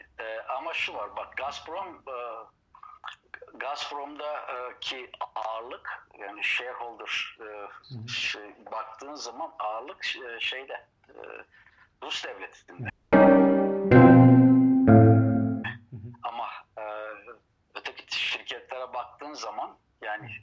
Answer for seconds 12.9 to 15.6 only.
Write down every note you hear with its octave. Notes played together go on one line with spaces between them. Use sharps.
G3 C#4 D#4 A#4
B2 F3 C4
A2 F5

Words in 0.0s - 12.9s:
e, ama şu var bak Gazprom e, Gazprom'da e, ki ağırlık yani shareholder e, şey, baktığın zaman ağırlık e, şeyde e, Rus devletinde.